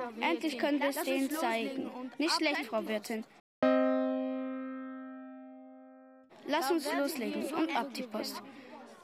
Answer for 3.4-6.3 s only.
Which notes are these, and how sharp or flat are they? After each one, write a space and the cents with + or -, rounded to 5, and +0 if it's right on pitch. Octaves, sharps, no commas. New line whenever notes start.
C4 +0 D#5 +5